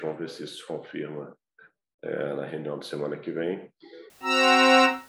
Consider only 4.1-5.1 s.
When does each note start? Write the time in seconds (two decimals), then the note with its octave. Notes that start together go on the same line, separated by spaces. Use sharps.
4.23 C4 F#4 A#5 E6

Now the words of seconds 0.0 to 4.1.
Vamos ver se isso confirma é, na reunião de semana que vem.